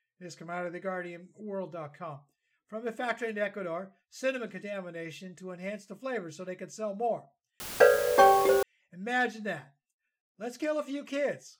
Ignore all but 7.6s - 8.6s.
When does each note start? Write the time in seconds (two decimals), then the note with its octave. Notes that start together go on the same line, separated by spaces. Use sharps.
7.80 A4 B4 C#5 D5 F5
8.18 G4 C#5 G5 C#6
8.45 G4 C5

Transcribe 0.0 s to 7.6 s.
This come out of the GuardianWorld.com. From a factory in Ecuador, cinnamon contamination to enhance the flavor so they can sell more.